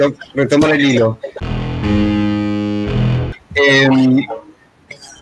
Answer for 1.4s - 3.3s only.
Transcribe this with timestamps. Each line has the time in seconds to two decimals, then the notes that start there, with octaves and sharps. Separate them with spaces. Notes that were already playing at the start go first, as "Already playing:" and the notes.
1.41 E1
1.83 G#2
2.87 E1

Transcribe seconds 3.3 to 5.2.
Em,